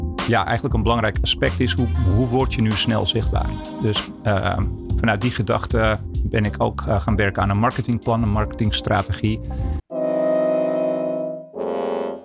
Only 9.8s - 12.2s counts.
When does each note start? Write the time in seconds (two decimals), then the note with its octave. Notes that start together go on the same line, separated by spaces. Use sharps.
9.92 E3 F#3 C4 D#4 D#5
11.55 F2 G3 A3 A#3 G#4 C#5